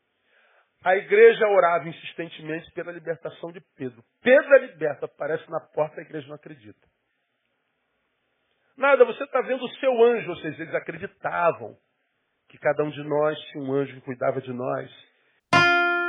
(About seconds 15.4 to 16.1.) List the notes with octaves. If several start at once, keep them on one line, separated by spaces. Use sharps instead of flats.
F4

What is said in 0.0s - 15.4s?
A igreja orava insistentemente pela libertação de Pedro. Pedro é liberto, aparece na porta, a igreja não acredita. Nada, você está vendo o seu anjo, ou seja, eles acreditavam que cada um de nós tinha um anjo que cuidava de nós.